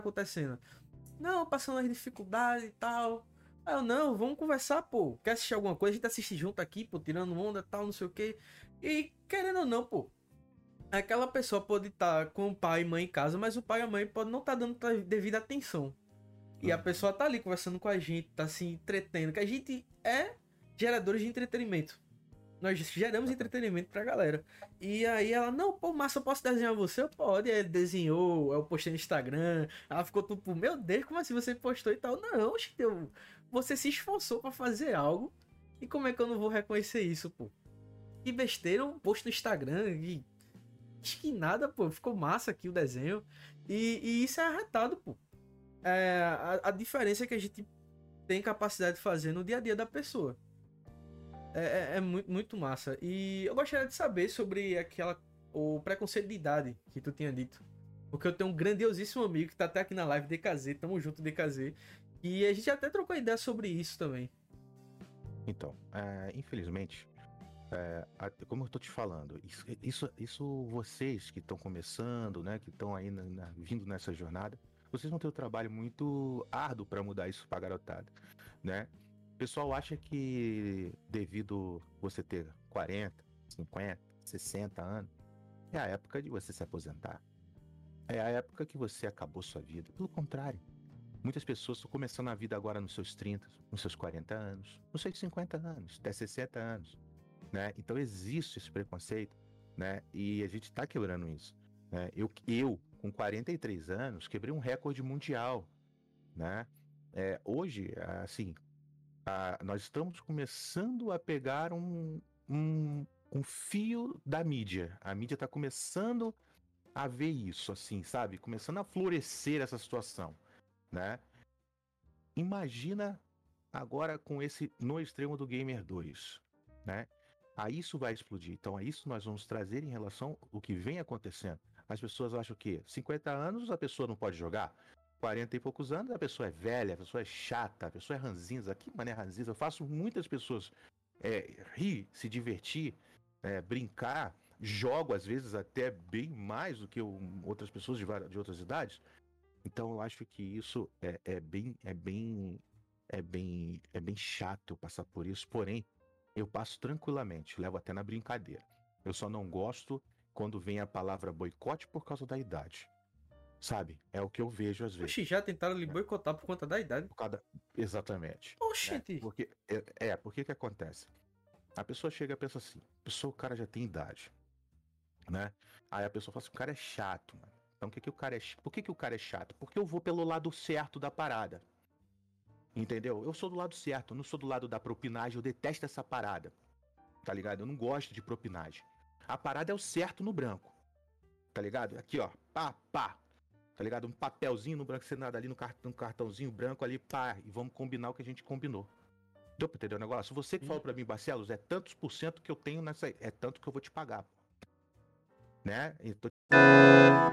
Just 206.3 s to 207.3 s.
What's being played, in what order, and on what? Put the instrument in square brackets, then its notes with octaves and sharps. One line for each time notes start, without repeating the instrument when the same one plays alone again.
[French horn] C#3 [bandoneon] E3 B3 E4 [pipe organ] B4 C5 [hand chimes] A6